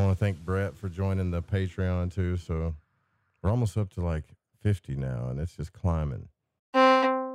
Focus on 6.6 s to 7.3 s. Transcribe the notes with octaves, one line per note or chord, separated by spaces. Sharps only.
C4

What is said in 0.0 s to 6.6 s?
want to thank Brett for joining the Patreon too. So we're almost up to like 50 now, and it's just climbing,